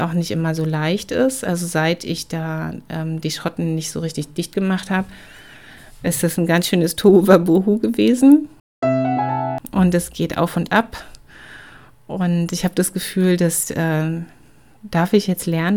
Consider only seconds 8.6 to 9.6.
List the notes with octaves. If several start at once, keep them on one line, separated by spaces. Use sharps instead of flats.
C3 E5
F#5
C3 G#5
A5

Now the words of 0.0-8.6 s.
auch nicht immer so leicht ist. Also seit ich da ähm, die Schotten nicht so richtig dicht gemacht habe, ist das ein ganz schönes Tohuwabohu gewesen